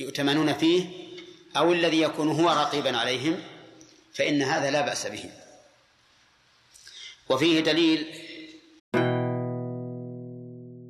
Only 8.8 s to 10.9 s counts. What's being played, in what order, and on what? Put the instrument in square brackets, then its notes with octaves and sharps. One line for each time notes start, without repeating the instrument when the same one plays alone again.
[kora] B2 E3 G5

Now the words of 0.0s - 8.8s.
يؤتمنون فيه أو الذي يكون هو رقيبا عليهم فإن هذا لا بأس به. وفيه دليل